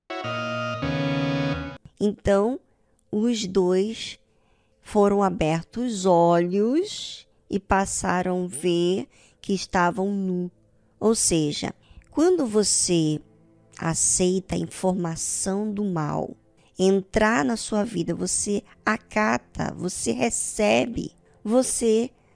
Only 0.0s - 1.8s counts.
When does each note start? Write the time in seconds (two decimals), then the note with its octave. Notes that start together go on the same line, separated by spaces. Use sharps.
0.10 E4 F#4 C#5
0.24 A#2 D#5 F6
0.82 D#2 C#3 B3 C#4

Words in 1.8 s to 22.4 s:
então os dois foram abertos os olhos e passaram a ver que estavam nu. Ou seja, quando você aceita a informação do mal entrar na sua vida, você acata, você recebe, você